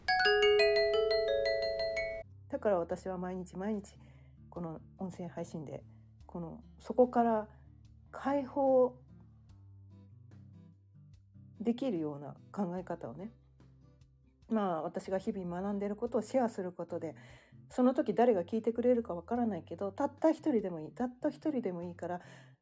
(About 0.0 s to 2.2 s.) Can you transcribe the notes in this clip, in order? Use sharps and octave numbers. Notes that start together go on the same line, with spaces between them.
F#5 G#6
F#6
G#4 G#6
G#4 C#7
E5 D#7
E5
A4
E5
C#5
E5
E5
E5
E5 C#7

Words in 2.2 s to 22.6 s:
だから私は毎日毎日この音声配信でこのそこから解放できるような考え方をねまあ私が日々学んでることをシェアすることでその時誰が聞いてくれるかわからないけどたった一人でもいいたった一人でもいいから